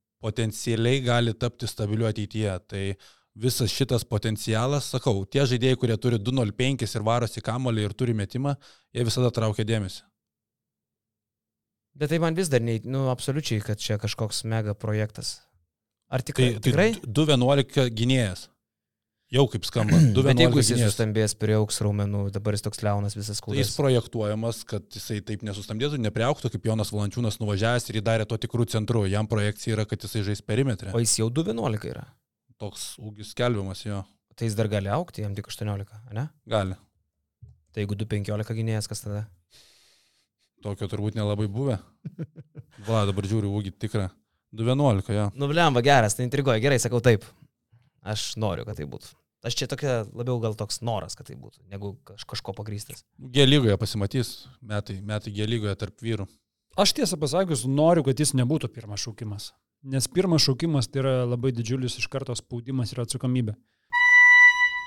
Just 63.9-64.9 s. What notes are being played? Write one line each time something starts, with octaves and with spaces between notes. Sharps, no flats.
B5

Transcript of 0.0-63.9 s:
potencialiai gali tapti stabiliu ateityje. Tai visas šitas potencialas, sakau, tie žaidėjai, kurie turi 205 ir varosi kamolį ir turi metimą, jie visada traukia dėmesį. Bet tai man vis dar, ne, nu, absoliučiai, kad čia kažkoks mega projektas. Ar tikrai? Tai? Tai 211 gynėjas. Jau kaip skamba. Bet jeigu jis sustambės prie auks raumenų, dabar jis toks liaunas visas kūnas. Tai jis projektuojamas, kad jisai taip nesustambėtų, nepriauktų, kaip Jonas Valančiūnas nuvažiavęs ir jį darė to tikrų centrų. Jam projekcija yra, kad jisai žais perimetrė. O jis jau 211 yra toks ūgis skelbiamas jo. Tai jis dar gali aukti, jam tik 18, ne? Gali. Tai jeigu 215 gynėjas, kas tada? Tokio turbūt nelabai buvę. Va, dabar žiūriu ūgį tikrą. 211, jo. Nublemba geras, tai intriguoja, gerai, sakau taip. Aš noriu, kad tai būtų. Aš čia tokia labiau gal toks noras, kad tai būtų, negu kaž, kažko pagrystas. G lygoje pasimatys, metai, metai G lygoje tarp vyrų. Aš tiesą pasakius, noriu, kad jis nebūtų pirmas šaukimas. Nes pirmas šaukimas tai yra labai didžiulis iš karto spaudimas ir atsakomybė.